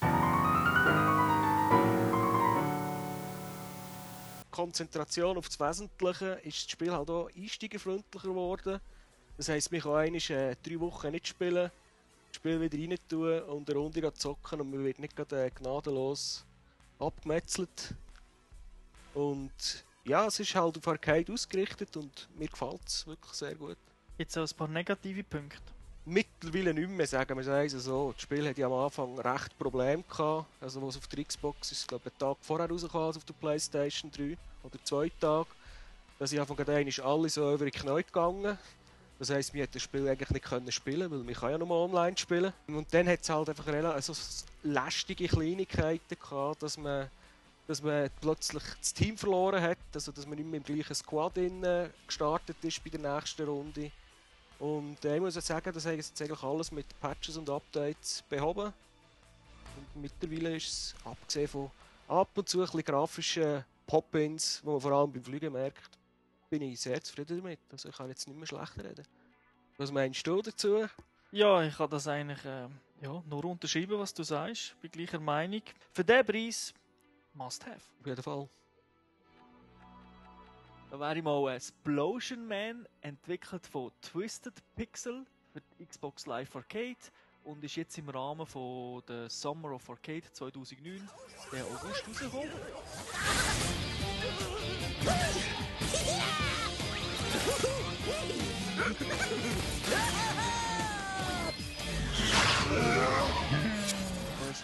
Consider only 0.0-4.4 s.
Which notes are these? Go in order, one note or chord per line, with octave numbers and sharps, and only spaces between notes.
F#1 E2 B2 A5
A#5
C6
C#6
D#6
E6
F6
F#6
G#1 G#2 D#3 F6
D#6
C#6
B5
A#5
A5
A#5
A#1 A2 F#3 A#3 C#4 B5
C6
C#6
C6
A#5
B5
D3 F#3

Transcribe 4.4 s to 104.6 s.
Konzentration auf das Wesentliche ist das Spiel halt auch einsteigerfreundlicher geworden. Das heisst, man kann einmal äh, drei Wochen nicht spielen, das Spiel wieder rein tun und eine Runde zocken und man wird nicht gerade äh, gnadenlos abgemetzelt. Und ja, es ist halt auf Arcade ausgerichtet und mir gefällt es wirklich sehr gut. Jetzt auch ein paar negative Punkte. Mittlerweile nicht mehr, sagen wir es so. Das Spiel hatte ja am Anfang recht Probleme gehabt. Also, was auf der Xbox ist, glaube ich, einen Tag vorher rauskam als auf der Playstation 3 oder zwei Tage. Da sind einfach gerade ist alles so über die Knie gegangen. Das heisst, wir hätten das Spiel eigentlich nicht können spielen weil wir ja nur online spielen. Und dann hat es halt einfach also lästige Kleinigkeiten gehabt, dass man, dass man plötzlich das Team verloren hat, also dass man nicht mehr im gleichen Squad gestartet ist bei der nächsten Runde. Und äh, ich muss jetzt sagen, das haben jetzt eigentlich alles mit Patches und Updates behoben. Und mittlerweile ist es, abgesehen von ab und zu ein bisschen grafischen Pop-Ins, die man vor allem beim Fliegen merkt, bin ich sehr zufrieden damit. Also ich kann jetzt nicht mehr schlecht reden. Was meinst du dazu? Ja, ich kann das eigentlich äh, ja, nur unterschreiben, was du sagst. Bin gleicher Meinung. Für diesen Preis must have. Auf jeden Fall. Da wäre ich mal Explosion Man, entwickelt von Twisted Pixel für die Xbox Live Arcade und ist jetzt im Rahmen von der Summer of Arcade 2009 der August rausgekommen. Es